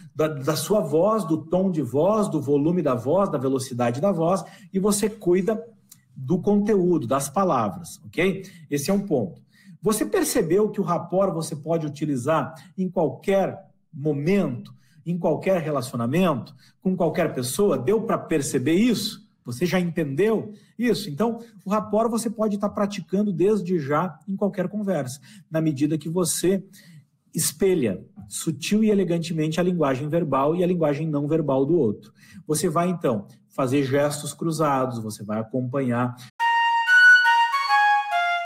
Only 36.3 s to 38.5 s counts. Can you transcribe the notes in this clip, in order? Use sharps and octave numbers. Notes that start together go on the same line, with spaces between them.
A#5
F#6
A#5
C#6
G#5
F5